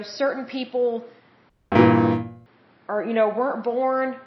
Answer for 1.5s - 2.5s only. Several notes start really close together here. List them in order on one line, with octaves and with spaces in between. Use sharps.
G2 A#2 E3